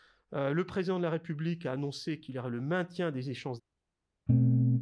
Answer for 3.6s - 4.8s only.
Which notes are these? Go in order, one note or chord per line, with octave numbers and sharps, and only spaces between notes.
B2 A3 C4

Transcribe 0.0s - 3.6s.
Euh, le président de la République a annoncé qu'il y aurait le maintien des échanges